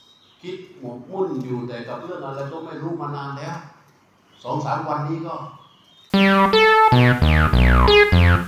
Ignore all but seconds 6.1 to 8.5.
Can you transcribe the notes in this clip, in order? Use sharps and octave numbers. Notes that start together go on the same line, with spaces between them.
G3
A4
B2
D#2
B1
G#4
F2